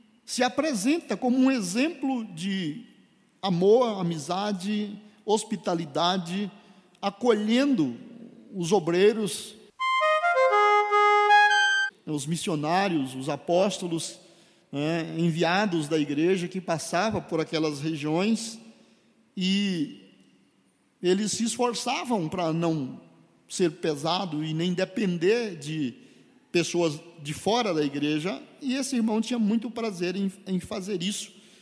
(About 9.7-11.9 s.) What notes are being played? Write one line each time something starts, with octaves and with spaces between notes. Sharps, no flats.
C6
D#5
F5
C5
G#4
G#4
G#5
G6